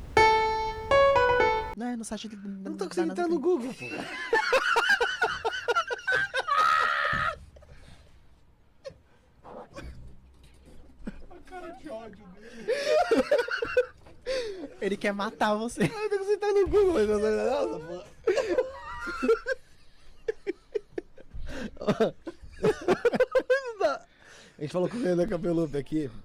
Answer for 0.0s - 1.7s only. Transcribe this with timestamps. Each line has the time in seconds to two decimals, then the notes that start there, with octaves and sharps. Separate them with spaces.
0.17 A4
0.91 C#5
1.16 B4
1.29 B4
1.40 A4